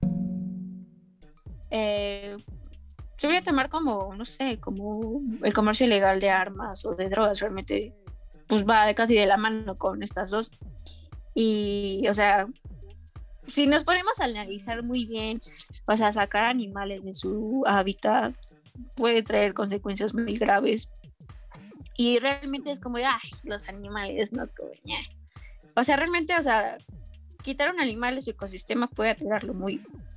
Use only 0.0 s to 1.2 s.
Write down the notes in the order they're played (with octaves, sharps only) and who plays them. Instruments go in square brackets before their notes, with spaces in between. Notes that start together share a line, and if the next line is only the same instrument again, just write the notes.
[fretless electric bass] E3 F#3 A#3